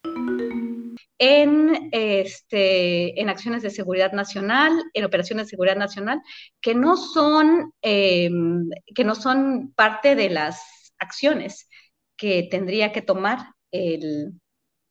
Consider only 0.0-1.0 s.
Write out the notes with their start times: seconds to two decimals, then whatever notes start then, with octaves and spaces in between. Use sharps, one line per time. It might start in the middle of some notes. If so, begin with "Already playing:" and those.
0.05 E4
0.16 B3
0.28 F#4
0.39 A#4
0.51 A#3